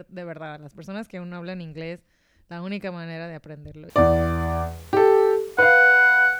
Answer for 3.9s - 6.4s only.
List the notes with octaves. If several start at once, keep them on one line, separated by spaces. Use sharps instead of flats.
E2 D5
G4 A4
B4 F5 F#5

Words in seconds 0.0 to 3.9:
verdad, a las personas que aún no hablan inglés, la única manera de aprenderlo.